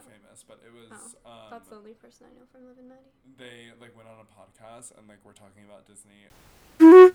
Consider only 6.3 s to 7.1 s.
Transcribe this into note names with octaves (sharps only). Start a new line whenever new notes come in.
E4
F#4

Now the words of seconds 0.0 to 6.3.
famous, but it was. Oh, um, That's the only person I know from Liv and Maddie. they like went on a podcast and like we're talking about Disney